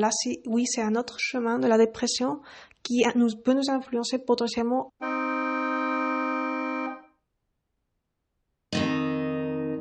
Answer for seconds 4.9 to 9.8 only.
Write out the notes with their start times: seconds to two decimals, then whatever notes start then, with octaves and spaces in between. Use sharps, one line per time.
5.01 C4 D#4 G5
8.72 F2 D#3 D#4